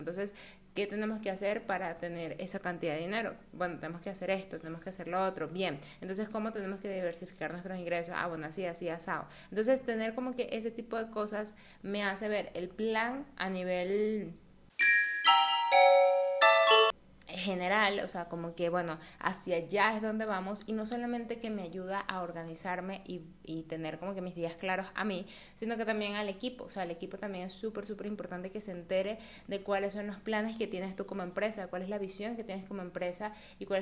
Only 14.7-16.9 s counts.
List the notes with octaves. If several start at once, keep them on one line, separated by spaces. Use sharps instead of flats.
G#6 A#6 D7
G5 A#5 E6 B6 G7
C#5 F#5 G5
E5 A5 D6 E6 A6
A4 A5 C#6